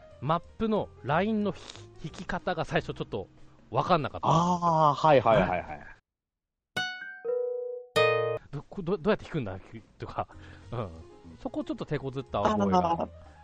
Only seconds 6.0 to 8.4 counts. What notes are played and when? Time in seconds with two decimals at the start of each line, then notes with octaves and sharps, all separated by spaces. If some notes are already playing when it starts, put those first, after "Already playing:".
6.77 F#5
7.01 G6
7.25 A#4 B4
7.96 A#2 A4 A#4 D#5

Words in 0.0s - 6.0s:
マップのラインの引き方が最初ちょっとわかんなかった。ああ、はいはいはいはい。